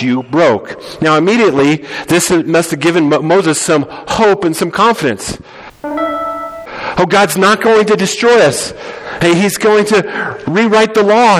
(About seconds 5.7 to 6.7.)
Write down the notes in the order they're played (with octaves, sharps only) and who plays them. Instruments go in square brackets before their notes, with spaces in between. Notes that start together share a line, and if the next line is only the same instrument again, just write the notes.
[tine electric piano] D4
D#4
E5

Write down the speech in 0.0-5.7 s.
you broke. Now, immediately, this must have given Moses some hope and some confidence.